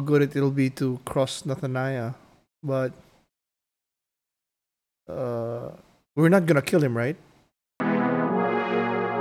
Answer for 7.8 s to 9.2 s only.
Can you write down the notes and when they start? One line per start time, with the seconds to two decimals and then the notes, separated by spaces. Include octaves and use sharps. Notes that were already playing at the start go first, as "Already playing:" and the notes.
Already playing: C3 E3 G#3 B3
8.24 A#2 F#3 A#3 G#4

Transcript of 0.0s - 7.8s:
good it'll be to cross Nathaniah, but uh, we're not gonna kill him, right?